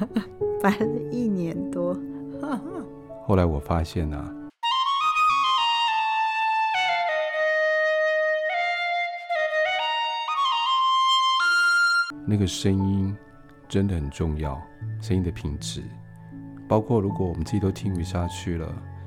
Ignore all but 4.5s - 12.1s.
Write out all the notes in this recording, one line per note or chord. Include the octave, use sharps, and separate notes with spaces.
A#5
C6
C#6
D#6
D#6
C#6
C6
A#5
A5
F#5
F5
F5
D#5
D#5
F#5
F5
F5
D#5
D#5
F#5
A#5
D#6
C#6
C6
A#5
C6
F6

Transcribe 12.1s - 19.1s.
那个声音真的很重要，声音的品质，包括如果我们自己都听不下去了，